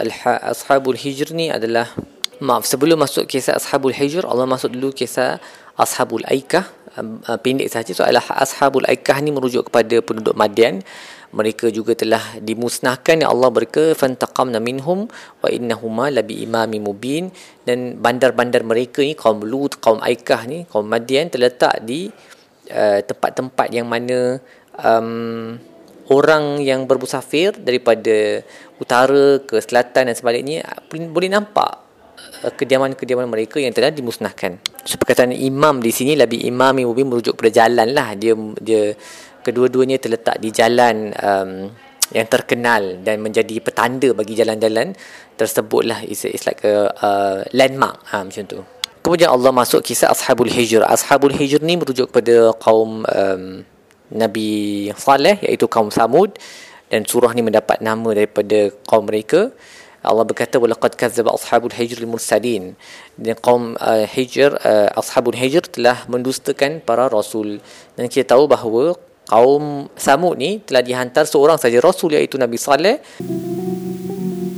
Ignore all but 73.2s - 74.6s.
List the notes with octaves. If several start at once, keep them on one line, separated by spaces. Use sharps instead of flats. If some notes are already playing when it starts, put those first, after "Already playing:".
Already playing: C3 E3 F#3 A3 C4 F4 F#4
E4
F4
F#3 F#4
G4
D3 F#3 G3 A#3 C#4 F#4
F4